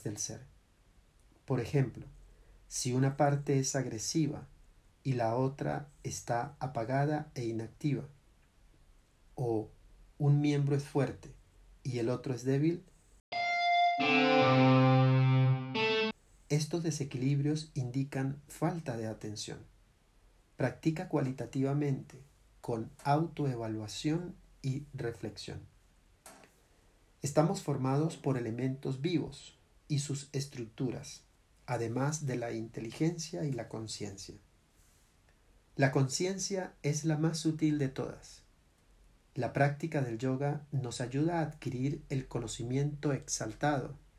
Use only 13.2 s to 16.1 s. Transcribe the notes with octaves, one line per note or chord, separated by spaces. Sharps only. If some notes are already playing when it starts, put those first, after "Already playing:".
F5
D3 C4
C3
A3